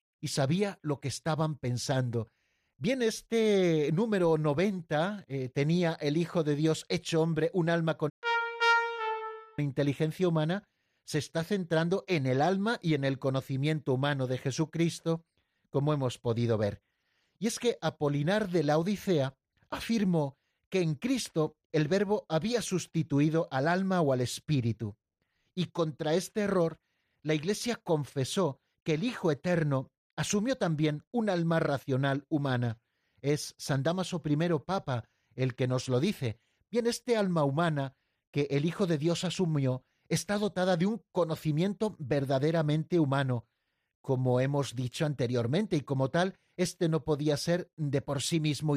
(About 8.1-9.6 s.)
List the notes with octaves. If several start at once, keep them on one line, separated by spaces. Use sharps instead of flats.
A#4
A#4
A4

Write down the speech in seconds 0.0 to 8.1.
y sabía lo que estaban pensando. Bien, este número 90 eh, tenía el Hijo de Dios hecho hombre, un alma con